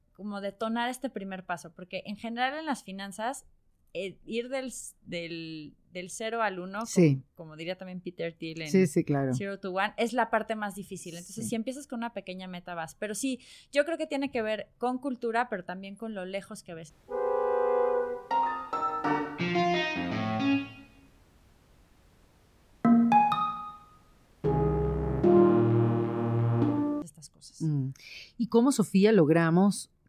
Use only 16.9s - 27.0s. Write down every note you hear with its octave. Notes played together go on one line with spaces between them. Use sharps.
B3 G4 G#4 B4 C5
C4 A#4 A#5
A5 D#6
D#3 E6
D3 A#3 F#4 A4 A#4
F3
F4
D#4
F2
A2
C#4
A#3
G#5
D#6
C2 D#3 G#4
A#2 G3 D#4 F4
D4